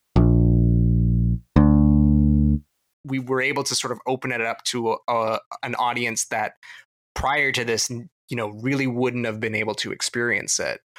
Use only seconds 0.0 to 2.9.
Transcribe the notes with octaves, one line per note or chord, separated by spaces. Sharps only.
A#1
D2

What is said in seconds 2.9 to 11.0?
we were able to sort of open it up to a, a, an audience that prior to this you know really wouldn't have been able to experience it